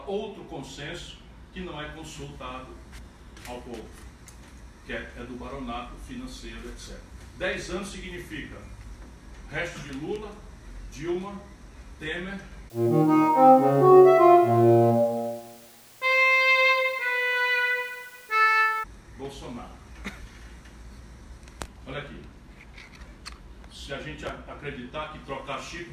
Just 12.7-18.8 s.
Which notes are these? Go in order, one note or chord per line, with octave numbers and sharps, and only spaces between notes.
A#2
D#3
D#4
C4
C#3
F#4
E5
F4
A#2
C5
B4
A4